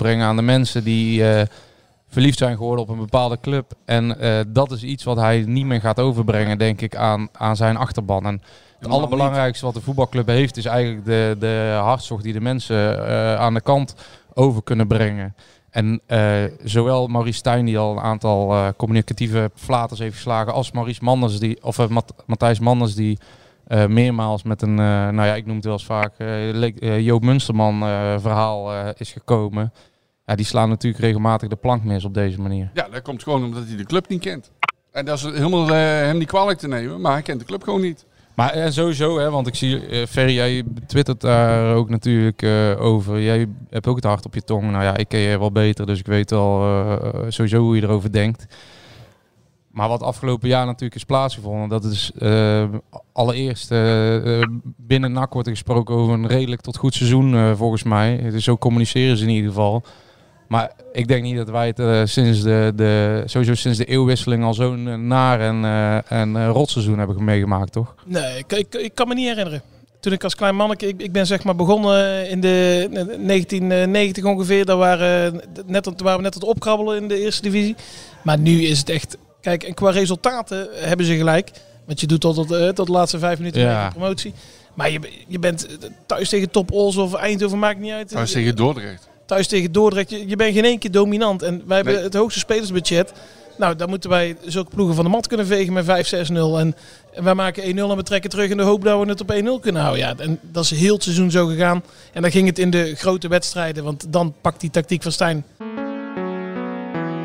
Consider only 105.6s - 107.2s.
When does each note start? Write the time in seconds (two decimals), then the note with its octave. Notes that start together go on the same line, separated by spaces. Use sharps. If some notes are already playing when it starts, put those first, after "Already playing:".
Already playing: A3 A#3
105.77 C#4
106.17 F#3
106.56 B3
106.94 E3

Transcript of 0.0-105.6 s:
brengen aan de mensen die verliefd zijn geworden op een bepaalde club. En eh, dat is iets wat hij niet meer gaat overbrengen, denk ik, aan, aan zijn achterban. En het allerbelangrijkste wat de voetbalclub heeft, is eigenlijk de, de hartstocht die de mensen eh, aan de kant over kunnen brengen. En eh, zowel Maurice Stijn, die al een aantal communicatieve flaters heeft geslagen, als Maurice Manders, die, of Mat- Matthijs Manders, die eh, meermaals met een, nou ja, ik noem het wel eens vaak, eh, Joop Munsterman verhaal is gekomen. Ja, die slaan natuurlijk regelmatig de plank mis op deze manier. Ja, dat komt gewoon omdat hij de club niet kent. En dat is helemaal eh, hem niet kwalijk te nemen, maar hij kent de club gewoon niet. Maar eh, sowieso, hè, want ik zie, eh Ferry, jij twittert daar ook natuurlijk over. Jij hebt ook het hart op je tong. Nou ja, ik ken je wel beter, dus ik weet wel eh, sowieso hoe je erover denkt. Maar wat afgelopen jaar natuurlijk is plaatsgevonden, dat is allereerst binnen NAC wordt er gesproken over een redelijk tot goed seizoen volgens mij. Dus zo communiceren ze in ieder geval. Maar ik denk niet dat wij het eh, sinds de, de, sowieso sinds de eeuwwisseling al zo'n eh, naar en, eh, en rotseizoen hebben meegemaakt, toch? Nee, ik, ik, ik kan me niet herinneren. Toen ik als klein manneke, ik, ik ben zeg maar begonnen in de 1990 ongeveer. Daar waren, net, toen waren we net aan het opkrabbelen in de eerste divisie. Maar nu is het echt, kijk, en qua resultaten hebben ze gelijk. Want je doet tot, tot, tot de laatste vijf minuten Ja. promotie. Maar je, je bent thuis tegen Top Ols of Eindhoven, maakt niet uit. Hij is tegen Dordrecht. Thuis tegen Dordrecht. Je, je bent geen één keer dominant. En wij hebben het hoogste spelersbudget. Nou, dan moeten wij zulke ploegen van de mat kunnen vegen met 5-6-0. En, en wij maken 1-0 en we trekken terug in de hoop dat we het op 1-0 kunnen houden. Ja, en dat is heel het seizoen zo gegaan. En dan ging het in de grote wedstrijden. Want dan pakt die tactiek van Stijn